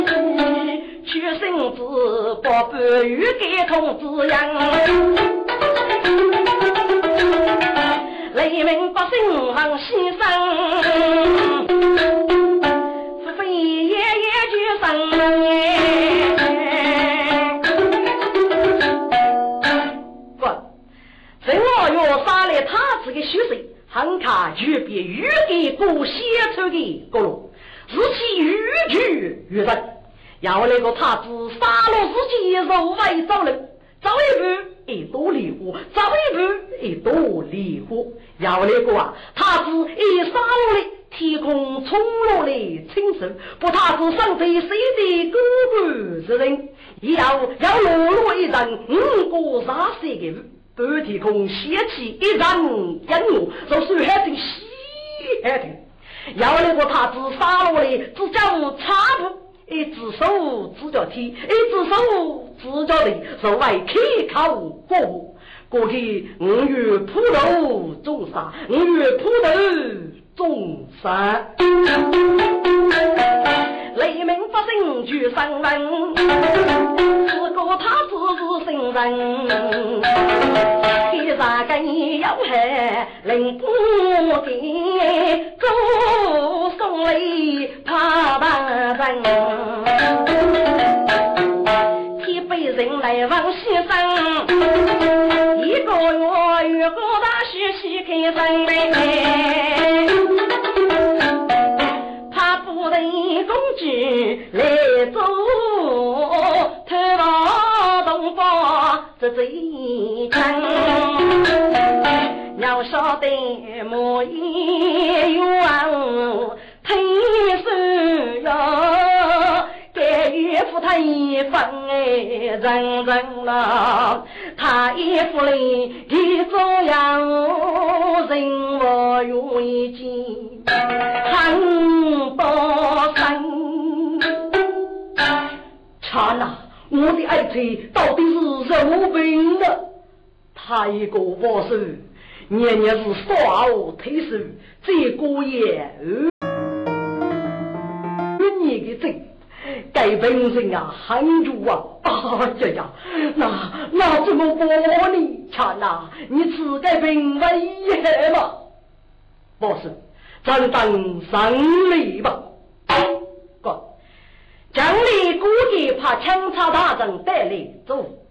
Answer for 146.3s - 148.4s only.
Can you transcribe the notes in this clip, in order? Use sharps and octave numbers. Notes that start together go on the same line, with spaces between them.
A1 C#5
G#2
G#2
A1 A#4
G#2
G#2
F4
A1 E4
A1
A1
F3
F3
F3
F4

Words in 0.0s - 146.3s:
娶孙子把半月给童子养。雷鸣百姓望先生。非爷爷就生不，这我要杀了他这个血水，很卡就比玉给过写出的过路，日期愈剧愈深。要那个他子杀了自己肉外走人，走一步一多离火，走一步一多离火。要那个啊，他子一杀了天空冲落的青色，不他是上飞谁的哥哥之人，要要落落一人五个杀色的半天空掀起一阵音乐，就是海听西海听。要那个他子杀落的只叫差不，一只手只叫天，一只手只叫地，手外开口过户。过去五月铺头种沙，五月铺头。众山，雷鸣不声就生人，是个他只是圣人，第三个要害灵不给，祝送来他万人，天被人来望先生，一个月月过大喜喜开生。他不等公举来做，偷盗东方这贼强。要晓得莫一冤，听说哟。该岳父他一分哎，人人呐，他一副嘞的中央人我愿意见，很多生。查呐，我的爱妻到底是什么病了？他一个保守，年年是耍我退休，这个月二